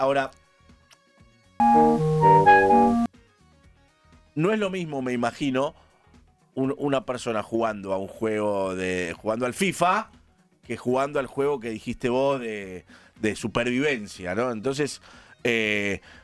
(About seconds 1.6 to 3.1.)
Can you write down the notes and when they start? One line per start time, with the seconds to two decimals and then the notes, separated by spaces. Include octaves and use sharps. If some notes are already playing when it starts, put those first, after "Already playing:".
Already playing: A#3 G#5
1.74 D#3
1.97 D#3
2.21 G2 A#5
2.45 G2 G#5
2.69 A#3 G#5